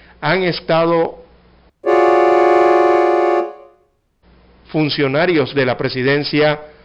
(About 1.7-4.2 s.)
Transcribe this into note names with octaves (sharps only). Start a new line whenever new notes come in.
F4 F#4 G#4 C#5 D5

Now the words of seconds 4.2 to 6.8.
funcionarios de la presidencia